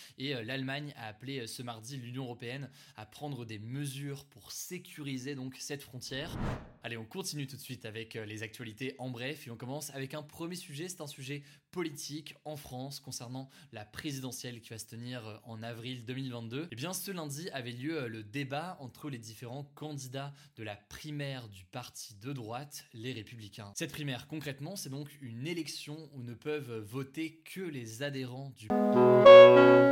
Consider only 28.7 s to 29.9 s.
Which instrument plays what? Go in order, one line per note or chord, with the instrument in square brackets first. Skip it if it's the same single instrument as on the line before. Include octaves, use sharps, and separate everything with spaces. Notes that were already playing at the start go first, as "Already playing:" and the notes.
Already playing: [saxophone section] G#3 B3
B2
B2 C#5
C#4